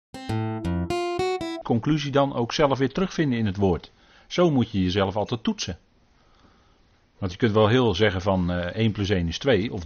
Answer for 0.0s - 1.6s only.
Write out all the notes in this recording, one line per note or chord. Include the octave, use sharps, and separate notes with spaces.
C4
A2
F2
F4
F#4
E4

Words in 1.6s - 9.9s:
conclusie dan ook zelf weer terugvinden in het woord? Zo moet je jezelf altijd toetsen. Want je kunt wel heel zeggen van uh, eh, 1 plus 1 is 2 of